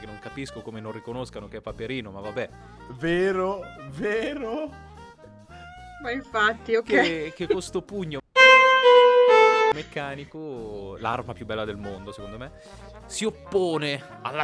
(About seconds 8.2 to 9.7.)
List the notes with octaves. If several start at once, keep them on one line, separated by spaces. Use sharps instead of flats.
C5
B4
A4